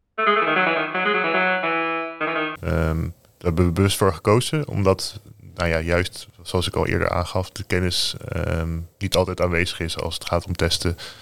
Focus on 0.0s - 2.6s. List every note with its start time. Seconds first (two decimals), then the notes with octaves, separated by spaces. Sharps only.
0.18 A3
0.26 G#3
0.36 A3
0.42 E3
0.46 D#3
0.56 F#3
0.66 E3
0.76 D#3
0.94 F#3
1.05 G#3
1.14 F#3
1.24 E3
1.34 F#3
1.63 E3
2.21 D#3
2.27 E3
2.35 D#3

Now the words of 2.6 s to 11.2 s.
Ehm, daar hebben we bewust voor gekozen, omdat, nou ja, juist zoals ik al eerder aangaf, de kennis ehm, niet altijd aanwezig is als het gaat om testen.